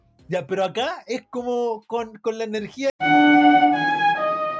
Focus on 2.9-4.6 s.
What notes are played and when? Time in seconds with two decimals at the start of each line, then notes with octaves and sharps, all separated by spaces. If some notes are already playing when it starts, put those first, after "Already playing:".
3.02 D4 F#5
3.75 G#5
4.19 D#5